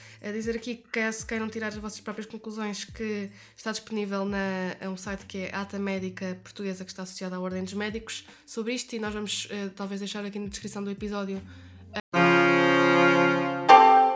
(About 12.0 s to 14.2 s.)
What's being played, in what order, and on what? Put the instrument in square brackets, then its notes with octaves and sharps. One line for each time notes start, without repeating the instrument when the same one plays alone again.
[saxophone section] C#3 F3
[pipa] C4 G4 A4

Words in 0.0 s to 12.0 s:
A dizer aqui que caso queiram tirar as vossas próprias conclusões, que está disponível na, a um site que é a Ata Médica Portuguesa, que está associada à Ordem dos Médicos, sobre isto, e nós vamos talvez deixar aqui na descrição do episódio